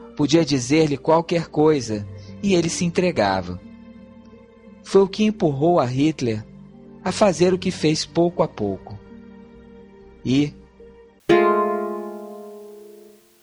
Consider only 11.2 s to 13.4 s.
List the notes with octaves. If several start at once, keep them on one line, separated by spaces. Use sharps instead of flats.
G#3 A3 F4